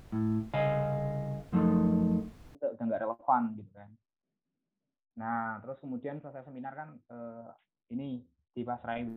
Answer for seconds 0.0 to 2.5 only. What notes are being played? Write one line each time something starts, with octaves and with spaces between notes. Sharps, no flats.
A2
C2 C#3 D#5 F5 G#5
F#2 F3 A3 D#4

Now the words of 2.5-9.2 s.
udah udah nggak relevan gitu kan. Nah terus kemudian selesai seminar kan eh, ini dipasrahin